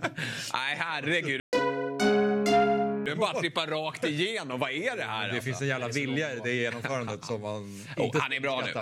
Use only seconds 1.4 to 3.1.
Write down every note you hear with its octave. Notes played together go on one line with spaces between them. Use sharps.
C#3 B4
G#3 C#4 F#5
C#3 F5